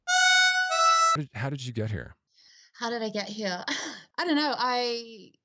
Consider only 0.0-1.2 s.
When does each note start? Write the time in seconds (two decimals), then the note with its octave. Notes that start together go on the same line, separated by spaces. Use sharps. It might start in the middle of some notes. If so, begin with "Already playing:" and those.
0.08 F#5
0.71 E5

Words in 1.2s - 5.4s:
did how did you get here? How did I get here? I don't know. I